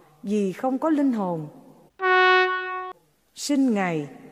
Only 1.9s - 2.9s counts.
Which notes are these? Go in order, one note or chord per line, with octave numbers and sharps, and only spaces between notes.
F#4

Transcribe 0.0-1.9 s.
vì không có linh hồn.